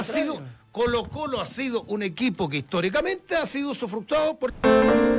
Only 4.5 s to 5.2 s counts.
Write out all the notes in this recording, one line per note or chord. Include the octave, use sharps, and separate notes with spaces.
A3 C4
C4
A#3 D4